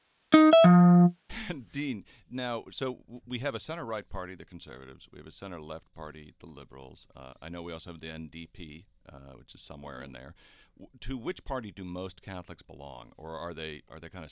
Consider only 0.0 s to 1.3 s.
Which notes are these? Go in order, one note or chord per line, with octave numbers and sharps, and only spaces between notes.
D#4
E5
F3